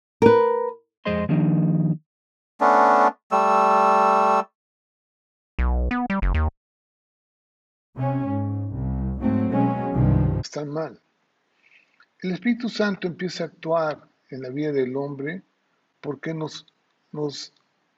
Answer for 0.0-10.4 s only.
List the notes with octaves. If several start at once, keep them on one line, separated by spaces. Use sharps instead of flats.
A#4 B4
F2 G#3 G#4 C5 D#5 C6
D#3 F3 G3 A#3 D4 D#4
A3 B3 C#4 D4
G3 A3 E6
B1
B3
G3
F#1
D#2
C3 C#4
G#2
C2
G#2 F#3 A3 C4
B2 F#3 G#3 C#4
C2 G2 C3 D#3 F3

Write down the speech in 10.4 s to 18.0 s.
están mal. El Espíritu Santo empieza a actuar en la vida del hombre porque nos, nos,